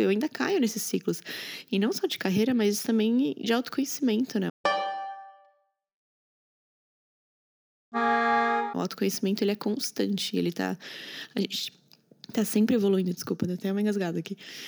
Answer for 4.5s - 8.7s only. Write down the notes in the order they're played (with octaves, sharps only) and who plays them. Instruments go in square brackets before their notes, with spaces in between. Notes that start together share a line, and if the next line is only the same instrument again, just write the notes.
[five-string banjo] D5 [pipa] G5
[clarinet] A#3 [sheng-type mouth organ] G#4 A#4 G#5